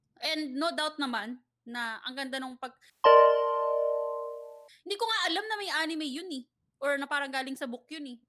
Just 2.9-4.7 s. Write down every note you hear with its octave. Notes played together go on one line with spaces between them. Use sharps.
A#4 D5 D#5 A5 C6